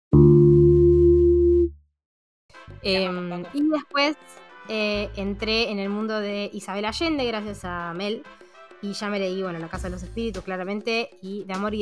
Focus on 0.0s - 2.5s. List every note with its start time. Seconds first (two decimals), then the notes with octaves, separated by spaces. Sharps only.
0.13 D2 F4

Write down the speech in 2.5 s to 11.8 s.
Eh, tampoco. y después eh, entré en el mundo de Isabel Allende gracias a Mel. Y ya me leí, bueno, La Casa de los Espíritus, claramente, y De Amor y